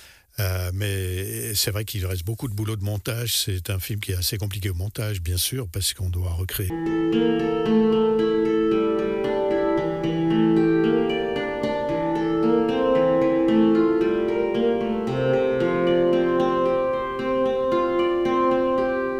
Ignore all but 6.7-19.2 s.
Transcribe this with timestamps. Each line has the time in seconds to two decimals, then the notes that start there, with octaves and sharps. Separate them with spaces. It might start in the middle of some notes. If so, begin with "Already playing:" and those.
Already playing: E3 E4
6.86 A4
7.12 A#3
7.39 A4
7.65 A3
7.92 A3
8.19 E4
8.45 A4
8.71 G3
8.99 G3
9.24 D4
9.51 E4
9.77 E3
10.04 E3
10.30 A3
10.56 G4
10.84 A#3
11.09 D5
11.36 D4
11.63 D4
11.89 E3
12.15 A4
12.43 A#3
12.69 C4
12.95 E3
13.21 E3
13.48 A3
13.75 F4
14.01 G3
14.28 A#4
14.54 A#3
14.81 A3
15.07 C3
15.33 C3
15.60 F3
15.87 D5
16.13 C4
16.40 C4
16.65 G4
16.93 C5
17.19 C4
17.46 C4
17.72 F4
17.99 D5
18.25 C4
18.51 C4
18.78 G4